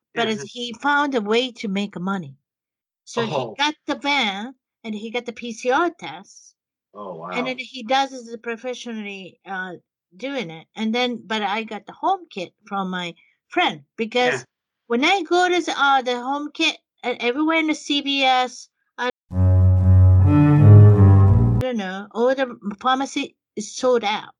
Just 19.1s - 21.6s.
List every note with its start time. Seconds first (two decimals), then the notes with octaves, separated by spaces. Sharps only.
19.32 F#2
19.78 F#2
20.24 D3
20.62 G#2
20.94 G2
21.28 A#1